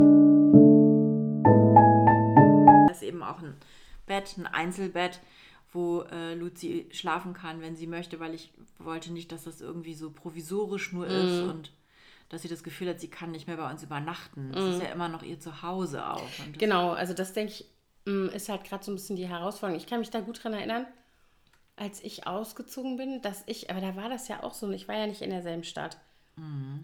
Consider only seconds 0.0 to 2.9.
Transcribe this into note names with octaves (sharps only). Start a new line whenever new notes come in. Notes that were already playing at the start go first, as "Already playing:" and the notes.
Already playing: D3 G#3 D4
D3 A3 D4
A2 G#3 B3 E4 A5
G#5
A5
D3 G#3 D4 A5
G#5